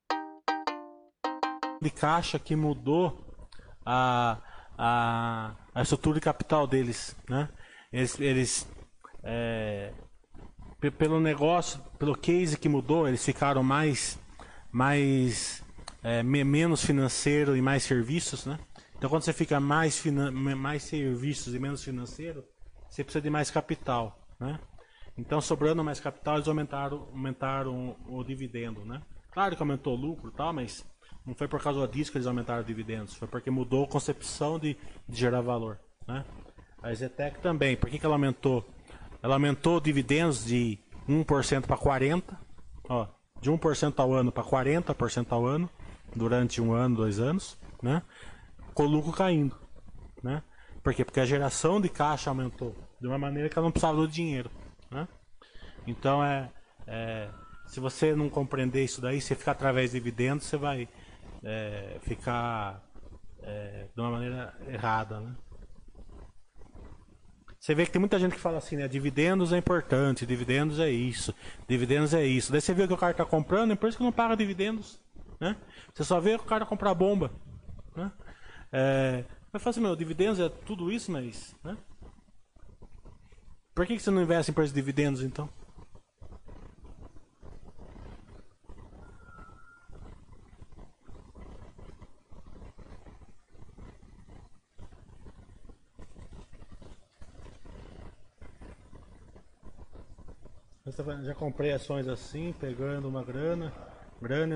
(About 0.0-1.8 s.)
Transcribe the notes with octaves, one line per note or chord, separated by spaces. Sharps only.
D#4 G4
D#4 G4
D4 F4
C4 D#4
C4 D#4
C4 D#4